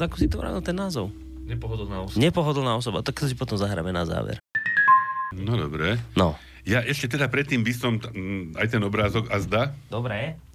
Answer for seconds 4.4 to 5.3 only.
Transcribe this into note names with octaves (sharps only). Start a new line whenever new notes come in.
A6
A#6
G#6
C6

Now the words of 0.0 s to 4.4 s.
ako si to vravil ten názov. Nepohodlná osoba. Nepohodlná osoba, tak si potom zahráme na záver.